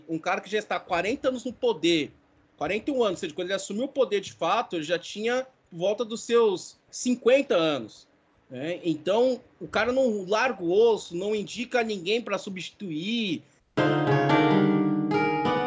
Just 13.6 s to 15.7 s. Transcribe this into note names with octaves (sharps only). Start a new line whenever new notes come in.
D3 D#4 F4 C5
C#3 C#5
D3 D#3 D4 A#4
G3
G#4 A#4
B3 D5 F#5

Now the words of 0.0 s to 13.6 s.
um cara que já está 40 anos no poder, 41 anos, ou seja, quando ele assumiu o poder de fato, ele já tinha volta dos seus 50 anos. Né? Então, o cara não larga o osso, não indica ninguém para substituir,